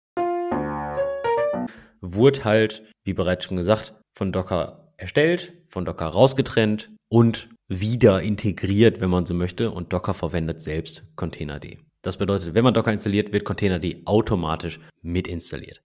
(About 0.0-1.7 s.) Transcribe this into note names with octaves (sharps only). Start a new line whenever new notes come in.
F4
D2
C#5
A#4
D5
B1